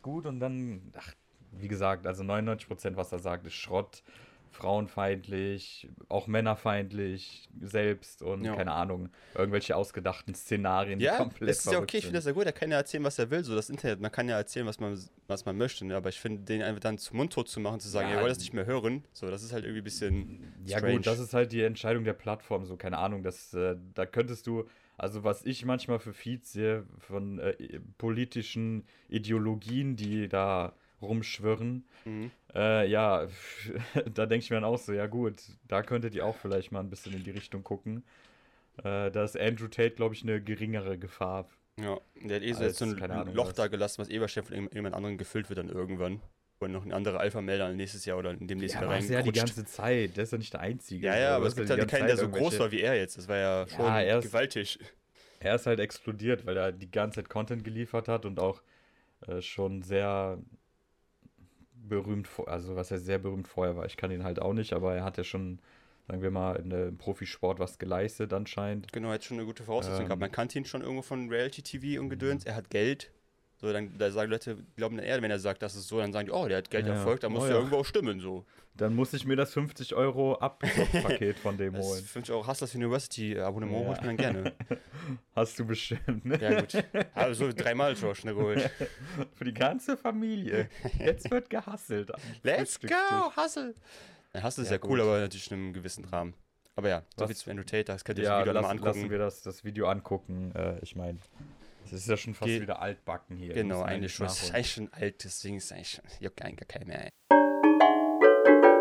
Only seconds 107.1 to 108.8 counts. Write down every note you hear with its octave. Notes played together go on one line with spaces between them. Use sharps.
D4 G4 C#5 D5 A#5
D#4 G#4 A5 C#6
D#5 E5 F#5 G#5 C6 C#6
F#4 A4 B4 C#5
D4 F#4 G4 A#4 C#5
F4 A4 B4 C#5 D5 G5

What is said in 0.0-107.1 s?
gut und dann, ach, wie gesagt, also 99%, was er sagt, ist Schrott, frauenfeindlich, auch männerfeindlich selbst und Ja. keine Ahnung, irgendwelche ausgedachten Szenarien, die Ja, komplett das ist ja okay, ich finde das ja gut, er kann ja erzählen, was er will, so das Internet, man kann ja erzählen, was man, was man möchte, ne? aber ich finde, den einfach dann zum Mundtot zu machen, zu sagen, Ja, ihr wollt das nicht mehr hören, so, das ist halt irgendwie ein bisschen Ja strange. gut, das ist halt die Entscheidung der Plattform, so keine Ahnung, das, äh, da könntest du, also was ich manchmal für Feeds sehe von äh, politischen Ideologien, die da rumschwirren, Mhm. äh, ja, da denke ich mir dann auch so, ja gut, da könntet ihr auch vielleicht mal ein bisschen in die Richtung gucken. Äh, da ist Andrew Tate, glaube ich, eine geringere Gefahr. Ja, der hat eh so Als, jetzt so ein Ahnung, Loch was. da gelassen, was eh wahrscheinlich von irgend- irgendjemand anderem gefüllt wird dann irgendwann. Und noch ein anderer Alpha-Melder nächstes Jahr oder in dem nächsten Ja, Jahr ist ja die ganze Zeit, der ist ja nicht der Einzige. Ja, ja, Du aber es ja gibt halt keinen, der so groß irgendwelche- war wie er jetzt. Das war ja schon er ist- gewaltig. Er ist halt explodiert, weil er die ganze Zeit Content geliefert hat und auch äh, schon sehr berühmt, vor- also was er sehr berühmt vorher war. Ich kann ihn halt auch nicht, aber er hat ja schon, sagen wir mal, in, im Profisport was geleistet anscheinend. Genau, er hat schon eine gute Voraussetzung Ähm. gehabt. Man kannte ihn schon irgendwo von Reality-TV und Gedöns. Er hat Geld. So, dann da sagen Leute, glauben dann eher, wenn er sagt, das ist so, dann sagen die, oh, der hat Geld Ja. erfolgt, da muss Oh, ja irgendwo auch stimmen, so. Dann muss ich mir das 50 Euro Abpaket von dem Das holen. 50 Euro Hustlers University-Abonnement Ja. hol ich mir dann gerne. Hast du bestimmt, ne? Ja, gut. Habe so dreimal schon schnell geholt. Für die ganze Familie. Jetzt wird gehasselt. Let's go, Hustle! Ja, Hustle ist Ja, ja, cool, aber natürlich in einem gewissen Rahmen. Aber ja, so Was- viel zu Tate, das könnt ihr Ja, euch wieder lass, mal lassen angucken. wir das, das Video angucken. Äh, ich meine, Das ist ja schon fast wieder altbacken hier. Genau, eigentlich schon. Das ist eigentlich schon alt, deswegen ist es eigentlich schon, juckt eigentlich gar keinen mehr,